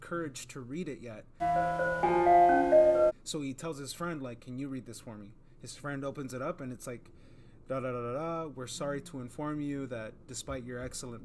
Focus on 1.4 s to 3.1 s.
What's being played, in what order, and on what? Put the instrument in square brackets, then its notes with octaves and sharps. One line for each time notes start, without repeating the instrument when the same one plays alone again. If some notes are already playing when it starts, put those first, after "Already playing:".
Already playing: [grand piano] E3 [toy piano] F5
[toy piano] C5
C5
[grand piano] F3 [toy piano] G#5
[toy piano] F5
C#4
D#5
B4